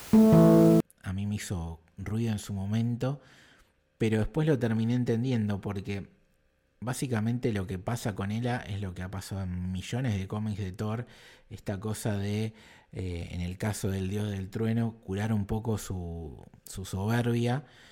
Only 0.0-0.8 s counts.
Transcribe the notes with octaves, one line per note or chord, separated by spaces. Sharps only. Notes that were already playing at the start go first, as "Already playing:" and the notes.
A3
E3